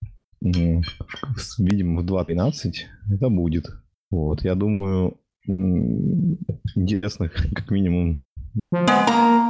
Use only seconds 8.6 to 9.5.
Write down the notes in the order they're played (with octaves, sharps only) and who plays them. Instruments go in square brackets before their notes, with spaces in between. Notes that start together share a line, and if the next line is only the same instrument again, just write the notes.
[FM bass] F3
[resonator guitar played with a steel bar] G#3 [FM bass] B3
[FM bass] A#3 [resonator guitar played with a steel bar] A#5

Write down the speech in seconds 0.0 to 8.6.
видимо, в 2.13 это будет. Вот, я думаю, интересно, как минимум,